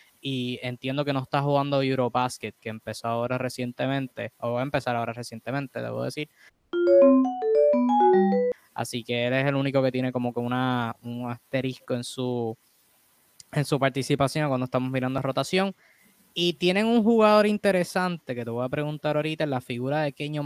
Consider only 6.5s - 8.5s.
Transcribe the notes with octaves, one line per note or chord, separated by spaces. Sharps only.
F4
C#5
C4
F#5
A4
D5
B3
G#5
F#4
G3
B4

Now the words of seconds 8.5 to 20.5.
Así que él es el único que tiene como que una, un asterisco en su, en su participación cuando estamos mirando rotación. Y tienen un jugador interesante que te voy a preguntar ahorita, la figura de Kenyon